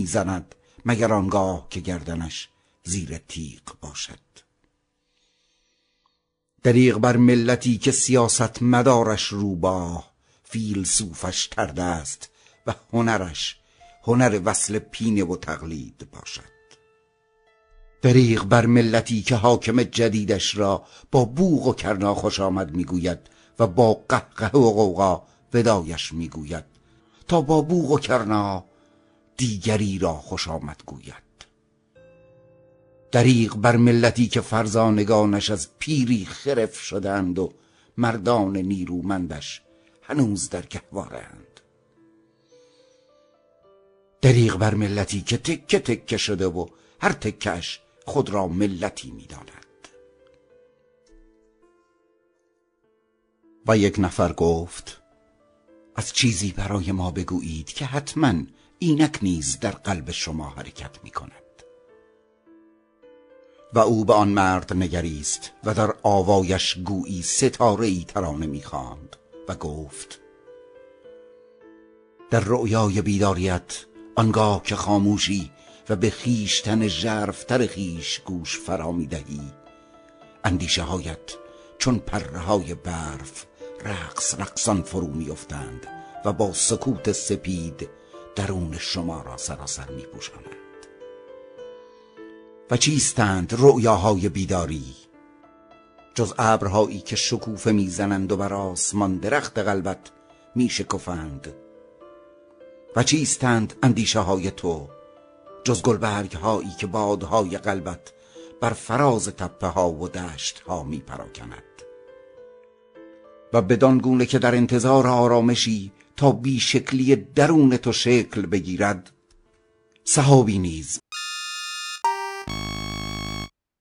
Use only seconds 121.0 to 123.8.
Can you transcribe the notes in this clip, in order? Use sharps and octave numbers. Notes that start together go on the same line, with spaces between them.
D#6 F6 A6
G4 A#5
G#1 C#6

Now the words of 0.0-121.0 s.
زند مگر آنگاه که گردنش زیر تیغ باشد. دریغ بر ملتی که سیاست مدارش روباه فیلسوفش کرده است و هنرش هنر وصل پینه و تقلید باشد. دریغ بر ملتی که حاکم جدیدش را با بوغ و کرنا خوش آمد می‌گوید و با قهقه و غوغا ودایش می‌گوید. تا با بوغ و کرنا دیگری را خوش آمد گوید. دریغ بر ملتی که فرزانگانش از پیری خرف شدند و مردان نیرومندش هنوز در گهوارند دریغ بر ملتی که تکه تکه شده و هر تکش خود را ملتی می‌داند. و یک نفر گفت از چیزی برای ما بگویید که حتما اینک نیز در قلب شما حرکت می کند و او به آن مرد نگریست و در آوایش گویی ستاره ای ترانه می‌خواند و گفت در رؤیای بیداریت آنگاه که خاموشی و به خیشتن ژرفتر خیش گوش فرا می‌دهی اندیشه هایت چون پره های برف رقص رقصان فرو میافتند و با سکوت سپید درون شما را سراسر می پوشاند و چیستند رؤیاهای بیداری؟ جز ابرهایی که شکوفه می‌زنند و بر آسمان درخت قلبت می شکفند و چیستند اندیشه های تو؟ جز گلبرگ هایی که بادهای قلبت بر فراز تپه ها و دشت ها می پراکند و بدان گونه که در انتظار آرامشی تا بی شکلی درون تو شکل بگیرد صحابی نیز